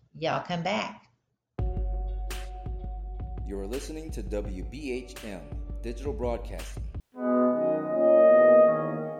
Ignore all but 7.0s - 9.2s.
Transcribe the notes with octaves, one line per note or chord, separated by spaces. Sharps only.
B2 G#3 B3
F#2 D#3 G#3 D#5
A#2 A#3 C#4 D#5
E2 B2 A#3
E2 D#3 A#3 C#4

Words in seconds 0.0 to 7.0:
Y'all come back. You are listening to WBHM Digital Broadcasting,